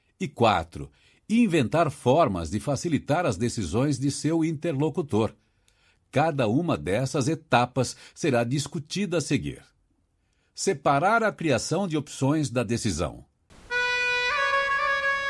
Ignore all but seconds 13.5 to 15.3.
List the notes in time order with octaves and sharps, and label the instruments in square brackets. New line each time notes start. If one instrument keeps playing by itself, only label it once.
[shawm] B4
D5
C#5
C#5
C#5
D5
C#5
C#5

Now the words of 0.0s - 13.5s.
E 4. Inventar formas de facilitar as decisões de seu interlocutor. Cada uma dessas etapas será discutida a seguir. Separar a criação de opções da decisão.